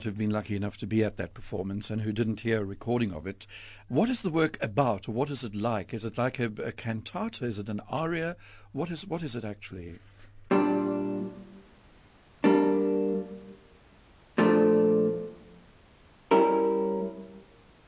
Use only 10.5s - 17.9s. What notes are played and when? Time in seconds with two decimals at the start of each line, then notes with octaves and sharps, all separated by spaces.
10.51 A#2 G3 D4
12.44 G3 A#3 D4
14.38 A#2 F3 A3 D4
16.31 G3 C#4 E4 A#4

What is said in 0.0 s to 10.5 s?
have been lucky enough to be at that performance and who didn't hear a recording of it, what is the work about? What is it like? Is it like a, a cantata? Is it an aria? What is what is it actually?